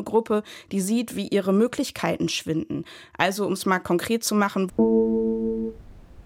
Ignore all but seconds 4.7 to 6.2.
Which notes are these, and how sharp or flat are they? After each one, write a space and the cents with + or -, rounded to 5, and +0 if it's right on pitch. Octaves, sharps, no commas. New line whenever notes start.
A3 +25 E4 +25 A4 +40